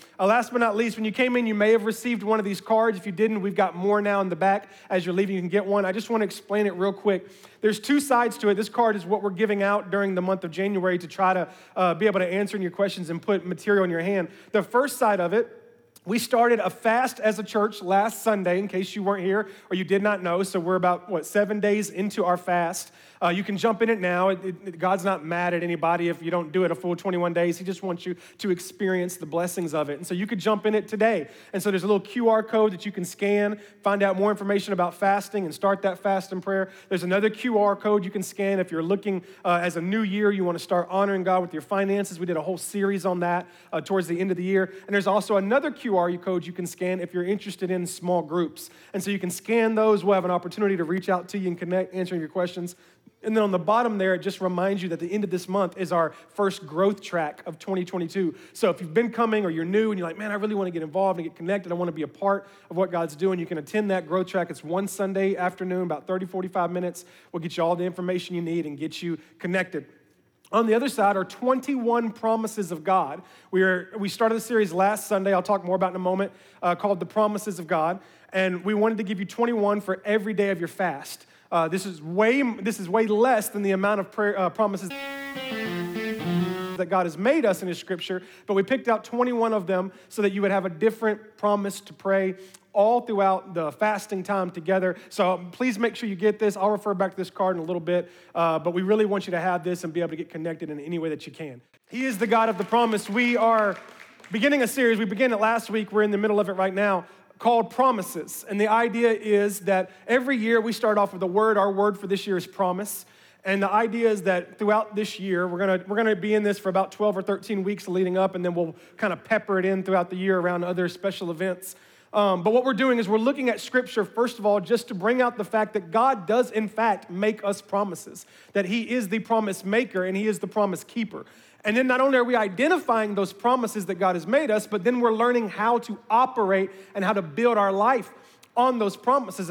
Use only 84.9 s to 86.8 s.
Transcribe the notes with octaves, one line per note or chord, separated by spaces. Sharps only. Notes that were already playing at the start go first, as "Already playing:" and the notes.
Already playing: C#4
C4
A3
F3
A3
D#3
F3
F#3